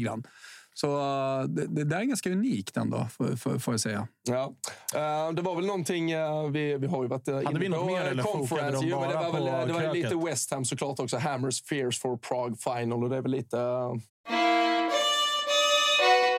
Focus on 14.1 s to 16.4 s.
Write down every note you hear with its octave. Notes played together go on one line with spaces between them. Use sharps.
A#3 E4
D5
D5 D#6
F#4 B4